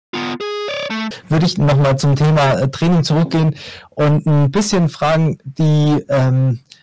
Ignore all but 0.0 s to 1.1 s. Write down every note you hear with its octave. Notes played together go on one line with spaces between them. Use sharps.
B3 F4
G#4
C#5 D5
A3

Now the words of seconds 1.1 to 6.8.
würde ich nochmal zum Thema äh, Training zurückgehen und ein bisschen fragen, die, ähm,